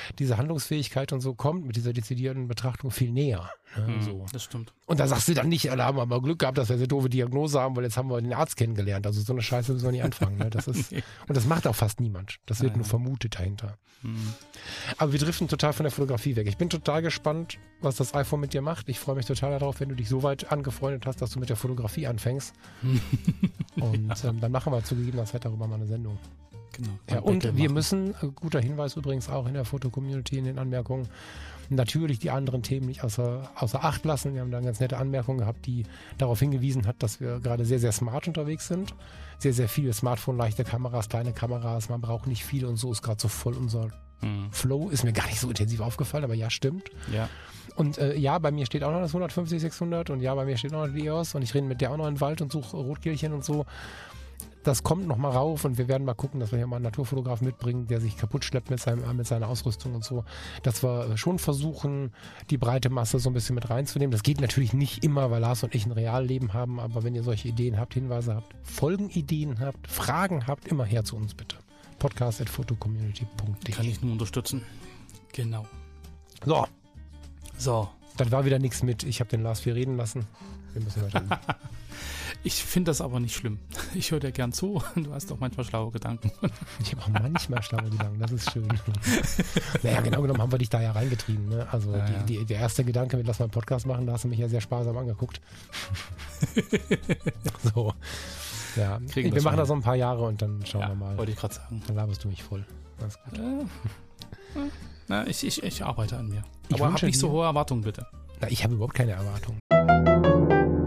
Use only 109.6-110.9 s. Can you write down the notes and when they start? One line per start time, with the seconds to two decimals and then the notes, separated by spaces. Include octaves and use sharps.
109.71 E2 E5
109.88 E1 F5
110.06 F3 E5
110.24 D3 C#5
110.42 E2
110.50 G4
110.60 E1